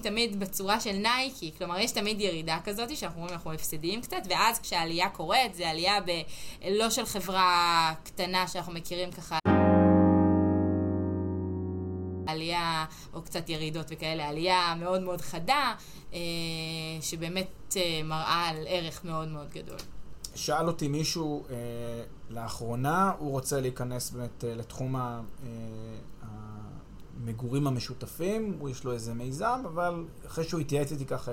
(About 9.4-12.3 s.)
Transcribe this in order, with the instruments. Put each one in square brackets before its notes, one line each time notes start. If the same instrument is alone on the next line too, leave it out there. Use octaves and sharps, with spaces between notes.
[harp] F#2 G#3 C4 D#4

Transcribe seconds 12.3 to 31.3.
עלייה, או קצת ירידות וכאלה, עלייה מאוד מאוד חדה, אה, שבאמת אה, מראה על ערך מאוד מאוד גדול. שאל אותי מישהו אה, לאחרונה, הוא רוצה להיכנס באמת אה, לתחום ה, אה, המגורים המשותפים, הוא יש לו איזה מיזם, אבל אחרי שהוא התייעץ איתי ככה,